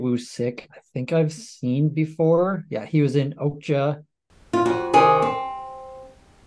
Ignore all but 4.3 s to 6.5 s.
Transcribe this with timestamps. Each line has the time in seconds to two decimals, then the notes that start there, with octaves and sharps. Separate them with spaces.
4.53 F4
4.66 F2 F#4
4.93 C3 D#3 G#4
5.22 C4